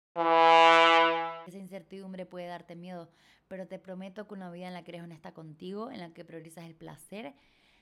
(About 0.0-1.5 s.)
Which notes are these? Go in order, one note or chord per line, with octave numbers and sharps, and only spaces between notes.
E3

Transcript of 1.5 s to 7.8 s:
esa incertidumbre puede darte miedo, pero te prometo que una vida en la que eres honesta contigo, en la que priorizas el placer,